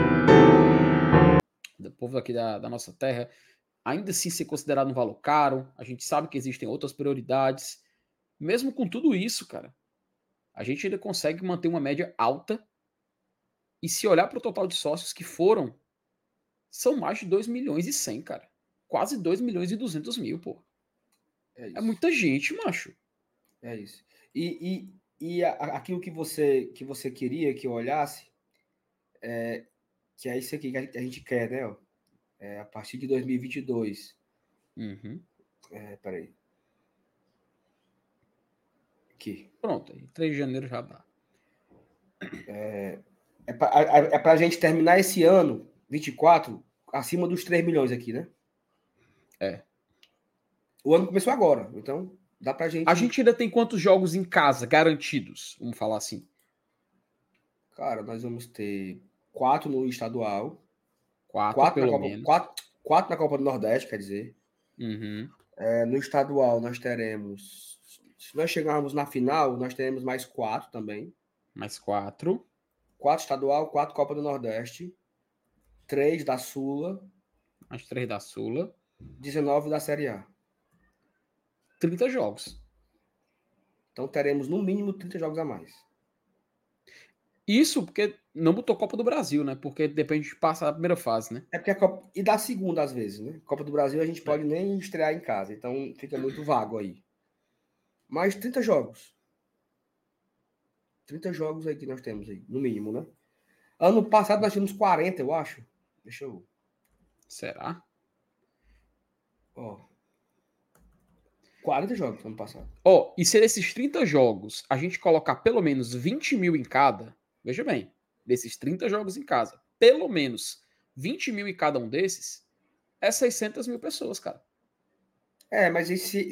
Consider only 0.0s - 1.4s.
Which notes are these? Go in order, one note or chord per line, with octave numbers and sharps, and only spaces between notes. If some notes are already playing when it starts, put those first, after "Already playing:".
Already playing: E2 C3 D#3 F#3 B4
E2 C3 D#3 F#3 A4
D#2 D3 F3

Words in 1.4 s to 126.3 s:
do povo aqui da, da, nossa terra, ainda assim ser considerado um valor caro, a gente sabe que existem outras prioridades. Mesmo com tudo isso, cara, a gente ainda consegue manter uma média alta. E se olhar para o total de sócios que foram, são mais de 2 milhões e 100, cara. Quase 2 milhões e 200 mil, pô. É, é muita gente, macho. É isso. E, e, e aquilo que você, que você queria que eu olhasse, é, que é isso aqui que a gente quer, né? É, a partir de 2022. Uhum. É, peraí. Aqui. Pronto, aí 3 de janeiro já dá. É, é para é a gente terminar esse ano, 24, acima dos 3 milhões aqui, né? É. O ano começou agora, então dá pra gente. A gente ainda tem quantos jogos em casa garantidos? Vamos falar assim. Cara, nós vamos ter quatro no estadual. Quatro, quatro, pelo na, Copa, menos. Quatro, quatro na Copa do Nordeste, quer dizer. Uhum. É, no estadual nós teremos. Se nós chegarmos na final, nós teremos mais quatro também. Mais quatro. Quatro estadual, quatro Copa do Nordeste. Três da Sula. Mais três da Sula. 19 da Série A. 30 jogos. Então teremos no mínimo 30 jogos a mais. Isso porque não botou Copa do Brasil, né? Porque depende de passar a primeira fase, né? É porque a Copa. E da segunda, às vezes, né? Copa do Brasil a gente pode é. nem estrear em casa, então fica muito vago aí. Mais 30 jogos. 30 jogos aí que nós temos aí, no mínimo, né? Ano passado nós tínhamos 40, eu acho. Deixa eu. Será? Ó. 40 jogos ano passado. Ó, e se desses 30 jogos a gente colocar pelo menos 20 mil em cada, veja bem, desses 30 jogos em casa, pelo menos 20 mil em cada um desses, é 600 mil pessoas, cara. É, mas se,